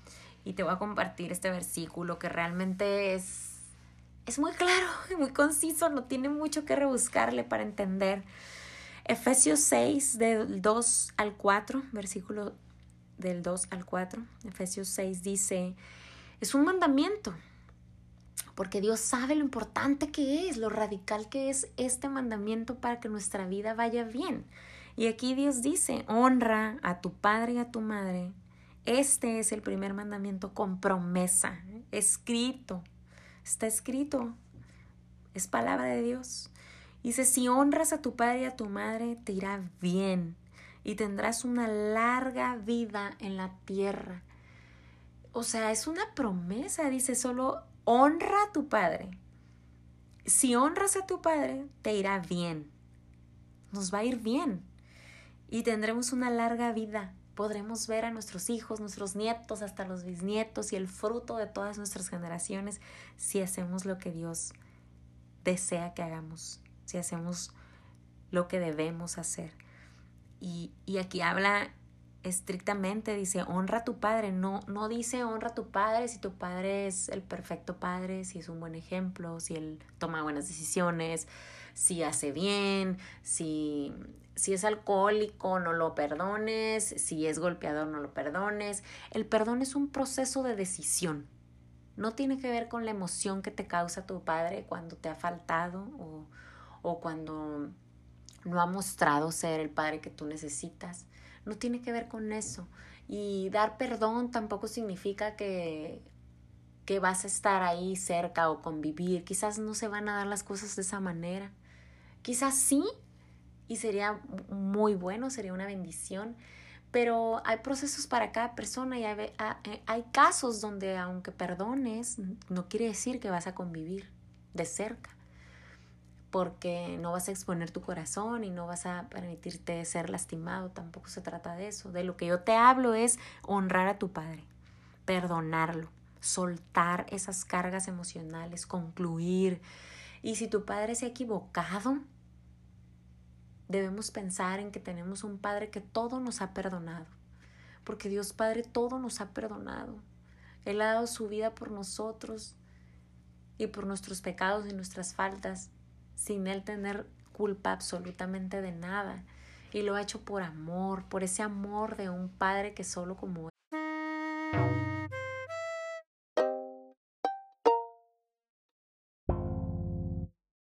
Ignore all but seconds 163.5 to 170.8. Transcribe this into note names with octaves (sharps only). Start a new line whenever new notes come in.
D#4
G2 B2
C5
E5
C4 G4 D#5
G5
A#4 F5 A#5
G#1 F2 F3